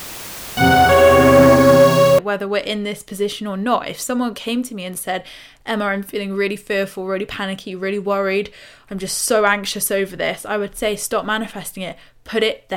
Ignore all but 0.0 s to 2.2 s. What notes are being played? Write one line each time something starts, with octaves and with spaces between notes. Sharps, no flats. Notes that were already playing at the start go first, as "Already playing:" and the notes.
E2 C3 F#5
C#5